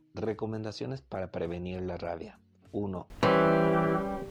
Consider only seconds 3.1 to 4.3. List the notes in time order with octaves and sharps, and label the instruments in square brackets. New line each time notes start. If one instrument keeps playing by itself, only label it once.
[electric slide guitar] E3 [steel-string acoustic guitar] G3 [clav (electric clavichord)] C#4 B4 C5 [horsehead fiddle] G4